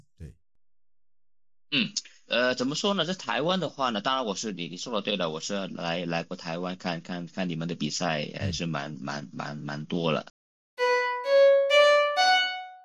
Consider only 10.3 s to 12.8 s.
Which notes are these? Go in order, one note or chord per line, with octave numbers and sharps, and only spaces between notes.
B4
C#5
D5
F#5